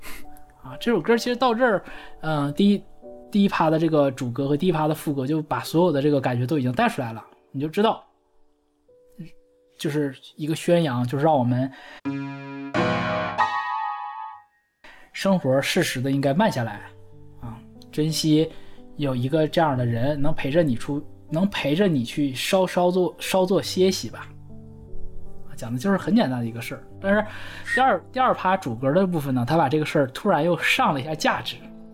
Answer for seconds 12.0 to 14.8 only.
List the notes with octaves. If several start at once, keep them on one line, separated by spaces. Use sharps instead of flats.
C#3
B1 G#2 F3 B3
G#5 A5 B5 C#6 D#6 A#6